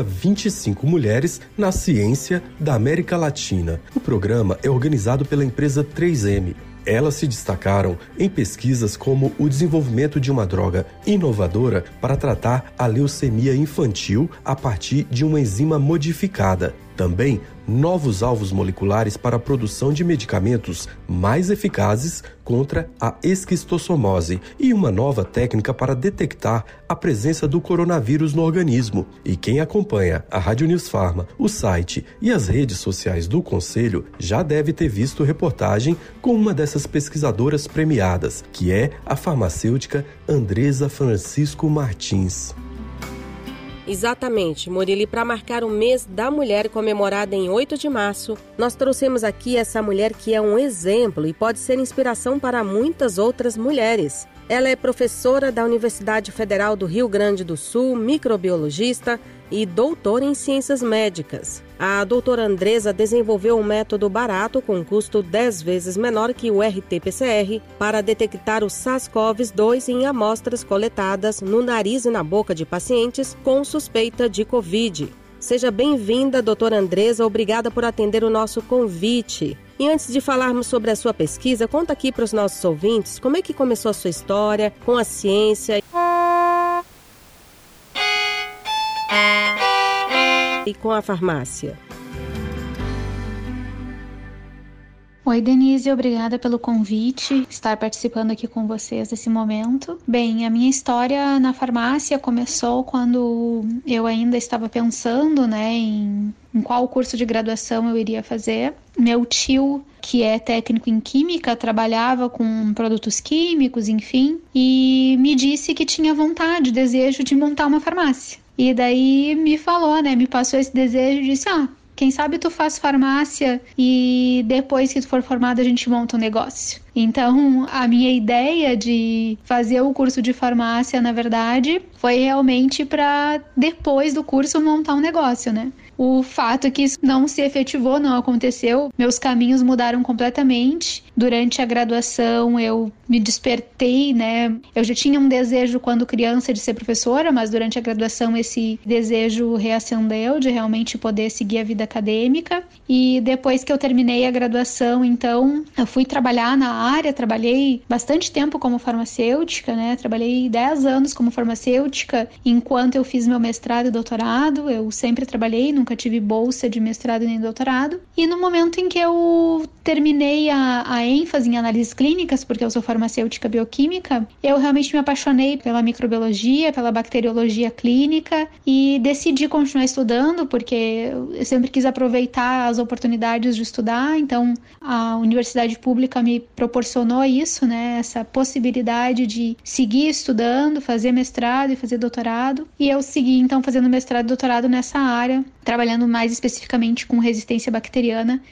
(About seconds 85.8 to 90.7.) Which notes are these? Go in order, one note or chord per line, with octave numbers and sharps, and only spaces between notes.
F4
G#4 F#5
A5
G#3 C6
G4 B4
C4 F4